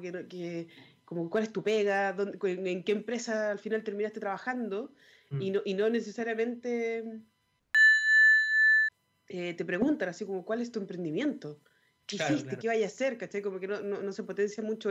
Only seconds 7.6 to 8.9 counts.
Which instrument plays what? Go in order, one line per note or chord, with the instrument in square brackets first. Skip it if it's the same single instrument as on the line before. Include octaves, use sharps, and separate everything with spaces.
[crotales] A6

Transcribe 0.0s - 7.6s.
que, que como cuál es tu pega, dónde, en qué empresa al final terminaste trabajando mm. y, no, y no necesariamente